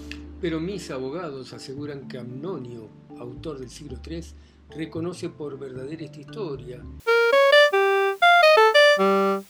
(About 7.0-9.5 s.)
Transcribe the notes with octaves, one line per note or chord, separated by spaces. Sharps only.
A#4
C#5
D5
G4
F5
D#5
A4
D5
G3